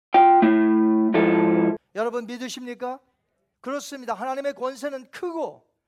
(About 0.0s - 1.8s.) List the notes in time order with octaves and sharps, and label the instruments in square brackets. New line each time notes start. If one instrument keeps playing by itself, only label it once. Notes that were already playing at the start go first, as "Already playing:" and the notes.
[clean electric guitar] F4 G5
A3 E4
G#2 F3 E4 A4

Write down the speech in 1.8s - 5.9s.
여러분 믿으십니까? 그렇습니다. 하나님의 권세는 크고